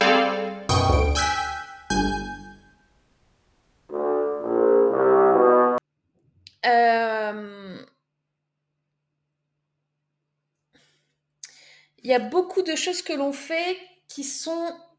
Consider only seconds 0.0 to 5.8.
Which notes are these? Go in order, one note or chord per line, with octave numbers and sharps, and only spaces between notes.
G3 C4 G#4 A4 D5 F5
F#2 B2 G5 C#6 D#6
D2 D7
G5 G#5 E6 F#6 G6 B6
G1 G#5 G6
D2
A#1
C2
B2